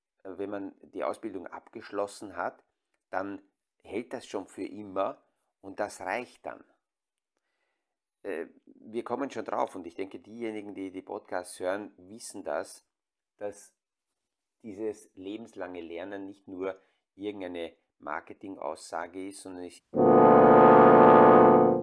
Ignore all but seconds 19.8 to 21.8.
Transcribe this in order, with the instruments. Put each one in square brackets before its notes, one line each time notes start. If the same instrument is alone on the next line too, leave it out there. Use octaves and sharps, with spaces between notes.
[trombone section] D2 A#2 F3 B3